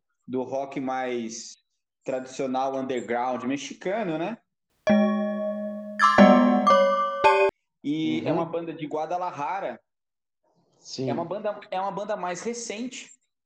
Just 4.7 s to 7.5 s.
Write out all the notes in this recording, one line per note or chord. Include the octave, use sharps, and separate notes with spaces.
G#3 D#5
C6 D6 E6 G#6 A6
G3 G#3 B3 D5 D#5 F#5
C#5 D6
G4 D5 A5 D#7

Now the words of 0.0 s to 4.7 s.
do rock mais tradicional underground mexicano, né?